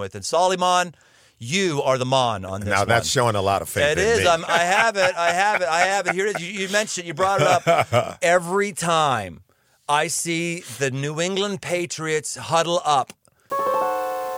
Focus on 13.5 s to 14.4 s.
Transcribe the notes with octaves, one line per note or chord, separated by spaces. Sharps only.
C#5
A4
C5
A5
F#5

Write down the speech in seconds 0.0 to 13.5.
with. And Solomon, you are the mon on this. Now that's one. showing a lot of faith. It is. i have it. I have it. I have it. Here it is. You, you mentioned. You brought it up every time I see the New England Patriots huddle up.